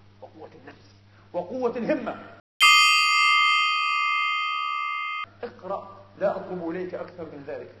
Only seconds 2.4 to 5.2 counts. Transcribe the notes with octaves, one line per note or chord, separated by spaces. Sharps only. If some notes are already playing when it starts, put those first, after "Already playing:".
D6 D#6 C7 D#7 G7